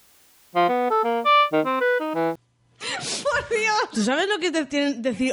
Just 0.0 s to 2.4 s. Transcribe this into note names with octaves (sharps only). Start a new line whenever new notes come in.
F3
B3
A4
A#3
D5
D#3
C4
B4
D#4
E3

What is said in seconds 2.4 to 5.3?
¡Por Dios! ¿Tú sabes lo que te tienen decir?